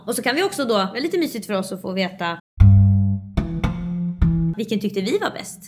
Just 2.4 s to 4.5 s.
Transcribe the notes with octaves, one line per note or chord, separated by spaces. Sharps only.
G2
E3
F3
E3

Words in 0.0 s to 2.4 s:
Och så kan vi också då, det är lite mysigt för oss att få veta